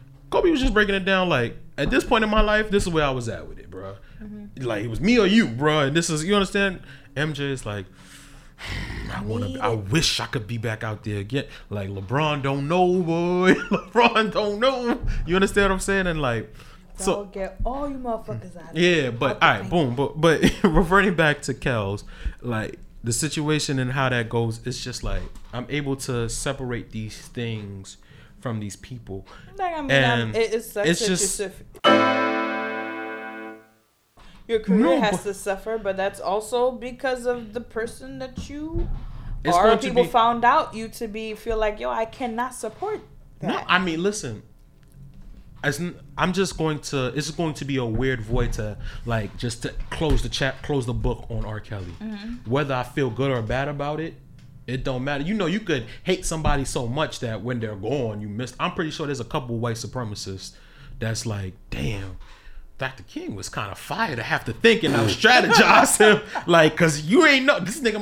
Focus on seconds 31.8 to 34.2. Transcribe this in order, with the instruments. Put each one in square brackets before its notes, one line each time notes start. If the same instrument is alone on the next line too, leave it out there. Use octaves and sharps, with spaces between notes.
[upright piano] A2 C4 D5 E6 F#7